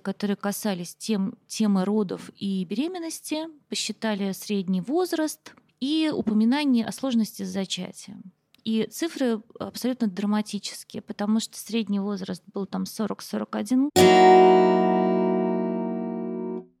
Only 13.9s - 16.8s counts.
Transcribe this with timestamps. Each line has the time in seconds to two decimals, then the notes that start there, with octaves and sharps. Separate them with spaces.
13.96 F#3 A#3 D#4 E4 F#4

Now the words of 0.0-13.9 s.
которые касались тем, темы родов и беременности, посчитали средний возраст и упоминание о сложности с зачатием. И цифры абсолютно драматические, потому что средний возраст был там 40-41